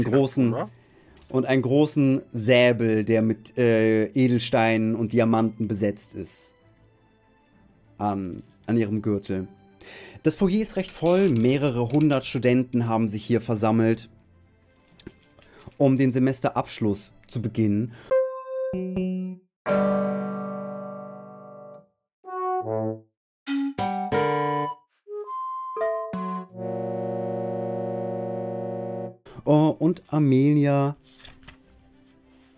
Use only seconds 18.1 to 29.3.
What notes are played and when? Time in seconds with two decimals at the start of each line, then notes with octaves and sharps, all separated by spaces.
18.11 C5
18.73 F#3
18.96 F#3
19.66 B2 D3 G3
22.27 F#4
22.63 A2
23.47 C#4
23.78 G3 F#5
24.12 D3 A#4 B5
25.08 G#4
25.26 C6
25.77 A4 E5
26.13 F#3 C6
26.51 A#2 F#3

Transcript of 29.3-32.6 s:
Oh, und Amelia